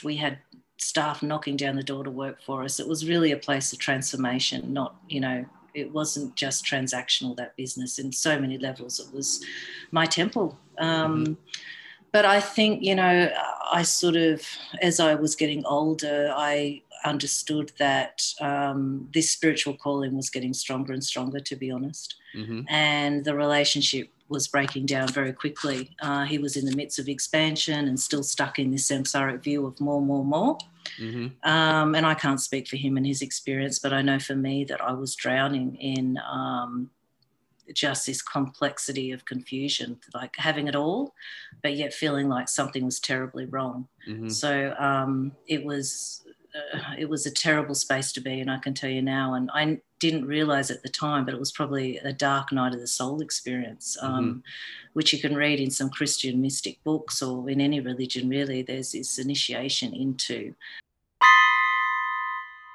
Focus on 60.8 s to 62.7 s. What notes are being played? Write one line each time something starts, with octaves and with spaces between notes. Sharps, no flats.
B5 C6 D#6 A6 B6 C7